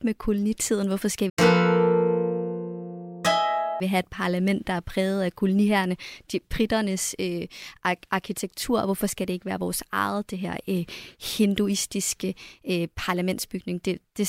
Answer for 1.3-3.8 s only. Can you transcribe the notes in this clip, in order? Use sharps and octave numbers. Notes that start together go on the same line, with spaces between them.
F3 A#3 A4 B4
D#5 E5 G#5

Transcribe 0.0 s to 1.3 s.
med kolonitiden, hvorfor skal